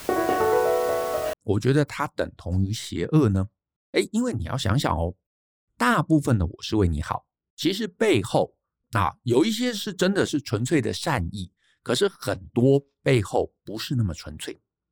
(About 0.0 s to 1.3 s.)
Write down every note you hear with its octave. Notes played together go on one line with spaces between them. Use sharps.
F#4
E4
F#4
A4
B4
E5
E5
D#5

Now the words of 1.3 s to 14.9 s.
我觉得它等同于邪恶呢？哎，因为你要想想哦。大部分的我是为你好，其实背后啊有一些是真的是纯粹的善意，可是很多背后不是那么纯粹，